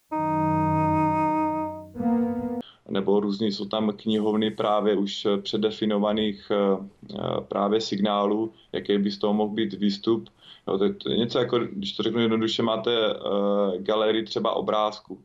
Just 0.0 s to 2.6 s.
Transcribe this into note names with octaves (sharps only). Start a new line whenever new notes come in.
F#2 D#3 D#4
A#3 B3